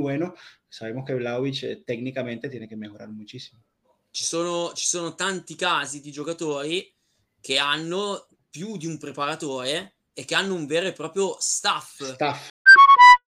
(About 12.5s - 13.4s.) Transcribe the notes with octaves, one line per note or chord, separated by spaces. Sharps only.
G6
C#6
C#6
B5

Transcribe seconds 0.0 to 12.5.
bueno. Sabemos que Vlaovic eh, técnicamente tiene que mejorar muchísimo. Ci sono, ci sono tanti casi di giocatori che hanno più di un preparatore e che hanno un vero e proprio staff, staff.